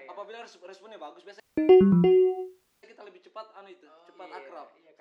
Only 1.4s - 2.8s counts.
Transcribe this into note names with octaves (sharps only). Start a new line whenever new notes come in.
D#4
F#4
G3
F3
F#4